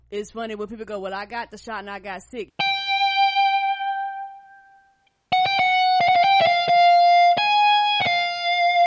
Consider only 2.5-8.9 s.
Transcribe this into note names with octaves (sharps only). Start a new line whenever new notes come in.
G5
F#5
G5
F#5
F5
F#5
F5
G5
E5
F5
F5
G#5
F#5
F5